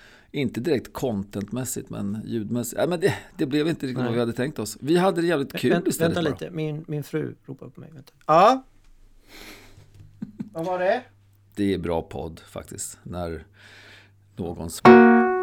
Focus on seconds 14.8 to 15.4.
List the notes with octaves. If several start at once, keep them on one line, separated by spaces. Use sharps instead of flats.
A#3 F#4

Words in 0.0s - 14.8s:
inte direkt contentmässigt men ljudmässigt. Ja, men det, det blev inte riktigt Nej. vad vi hade tänkt oss. Vi hade det jävligt kul Vänt, istället. vänta bara. lite, min, min fru ropar på mig. Vänta. Ja? Vad var det? Det är bra podd faktiskt. När någons